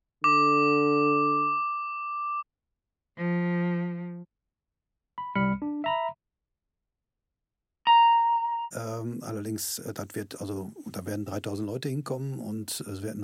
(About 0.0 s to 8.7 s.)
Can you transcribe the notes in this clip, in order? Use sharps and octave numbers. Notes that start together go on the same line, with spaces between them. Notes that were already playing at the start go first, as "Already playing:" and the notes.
D3 D6
F3
B5
C2 G3 B5 F6 C#7
D4
E5 A#5 B5
A#5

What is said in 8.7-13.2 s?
Ähm, allerdings, äh, das wird, also da werden 3000 Leute hinkommen und es wird ein